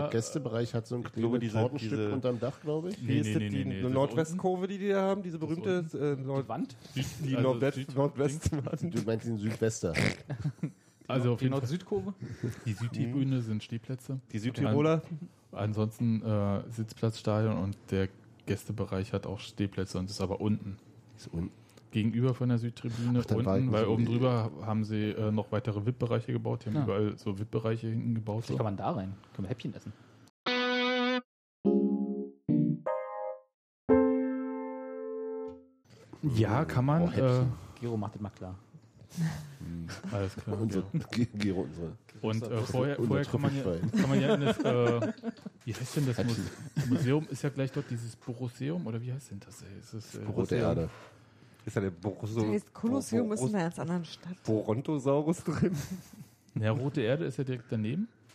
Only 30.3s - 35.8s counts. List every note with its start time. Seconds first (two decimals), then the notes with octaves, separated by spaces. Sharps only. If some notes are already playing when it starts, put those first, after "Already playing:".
30.47 B3
31.65 G3 G#3 C#4 F4 G#4
32.49 D3 D#3 F3 A#3 D4
32.86 C5 D5 D#5 G#5 A#5 C6
33.89 C4 A4 C5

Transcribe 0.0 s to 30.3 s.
der, Gästebereich hat so ein kleines Tortenstück diese- unterm Dach, glaube ich. Wie Nee, ist nee, das nee, die nee, Nordwestkurve, die die da haben? Diese berühmte äh, Nord Die Wand? die Also Nordwest Nordwestwand. Du meinst den Südwester. Also auf Die jeden Nord-Süd-Kurve? die Südtribüne sind Stehplätze. Die Südtiroler? Ansonsten äh, Sitzplatzstadion und der Gästebereich hat auch Stehplätze und ist aber unten. Ist unten. Gegenüber von der Südtribüne Ach, unten, weil oben drüber haben sie äh, noch weitere VIP-Bereiche gebaut. Die haben Ja. überall so VIP-Bereiche hinten gebaut. Wie So. kann man da rein? Können wir Häppchen essen?